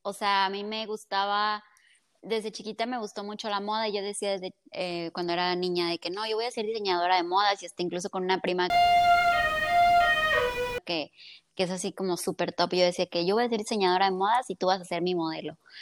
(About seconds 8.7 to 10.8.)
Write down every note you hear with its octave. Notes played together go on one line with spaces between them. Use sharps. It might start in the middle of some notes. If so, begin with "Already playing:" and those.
Already playing: F5
D#5
F5
D#5
B4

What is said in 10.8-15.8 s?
que que es así como súper top. Yo decía que yo voy a ser diseñadora de modas y tú vas a ser mi modelo.